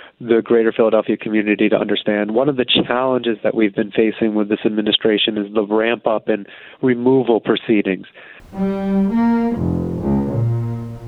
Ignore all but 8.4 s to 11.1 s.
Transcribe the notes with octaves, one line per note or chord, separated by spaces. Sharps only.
G3
A#3
F1
C#2
A#2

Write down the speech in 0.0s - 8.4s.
the greater Philadelphia community to understand. One of the challenges that we've been facing with this administration is the ramp up in removal proceedings.